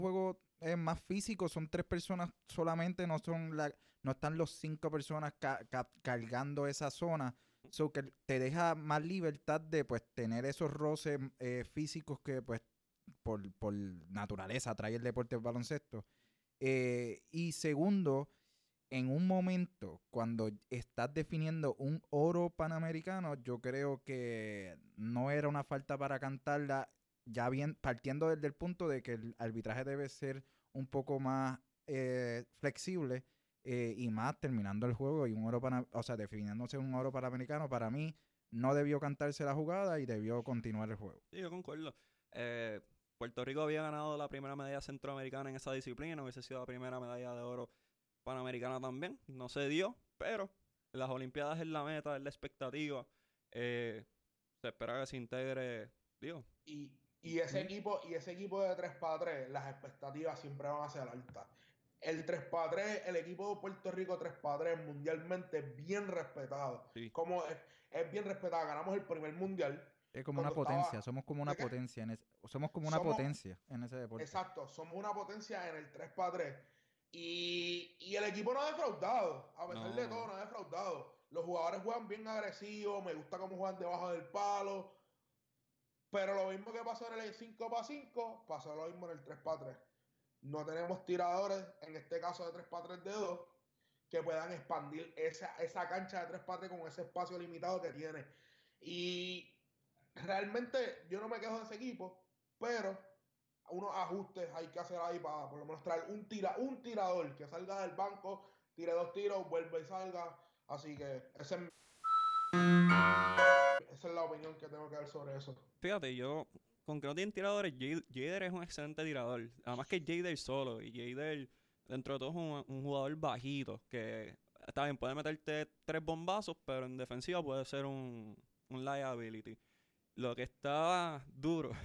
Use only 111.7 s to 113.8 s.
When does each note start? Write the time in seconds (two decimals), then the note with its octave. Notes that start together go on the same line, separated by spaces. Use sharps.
112.04 E6
112.53 F3 D#6
112.89 F#2 F6 C#7
113.37 C#5 F5 B5 F#6